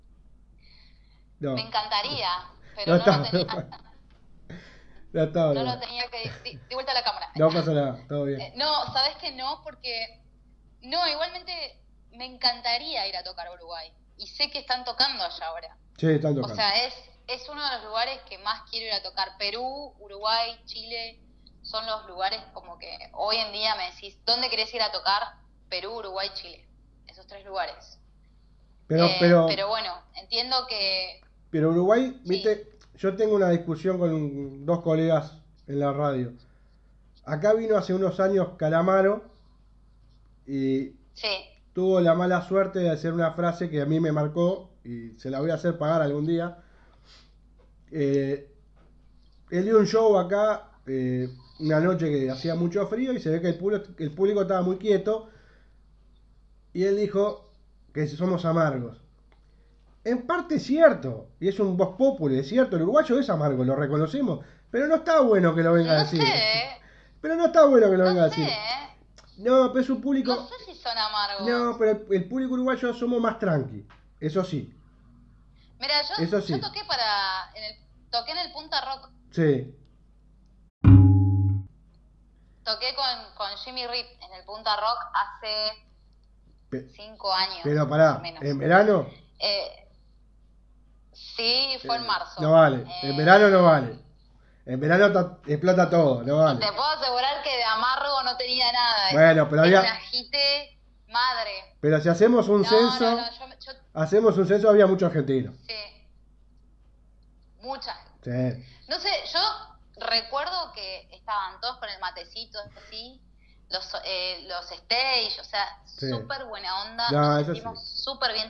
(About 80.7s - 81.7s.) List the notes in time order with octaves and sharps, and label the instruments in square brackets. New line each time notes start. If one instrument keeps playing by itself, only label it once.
[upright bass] G2 C#4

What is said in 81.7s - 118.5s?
toqué con, con Jimmy Rip en el Punta Rock hace Pe- cinco años. pero pará, menos. en verano Eh, sí, fue en marzo. no vale. Eh, En verano no vale. En verano ta- explota todo, no vale. Te puedo asegurar que de amargo no tenía nada. Bueno, pero había- agite madre. Pero si hacemos un no, censo, no, no, yo, yo- hacemos un censo había muchos argentinos. sí. Muchas. Sí. No sé, yo recuerdo que estaban todos con el matecito así, los, eh, los stage, o sea, Sí. súper buena onda, No, nos sentimos súper bien